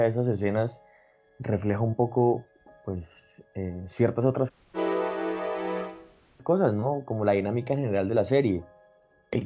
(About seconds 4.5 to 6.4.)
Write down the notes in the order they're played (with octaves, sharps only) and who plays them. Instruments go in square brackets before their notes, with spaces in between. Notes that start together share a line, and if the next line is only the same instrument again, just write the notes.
[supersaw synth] F#3 E4 G4 A4 B4 D#5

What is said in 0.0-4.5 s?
de esas escenas refleja un poco pues eh, ciertas otras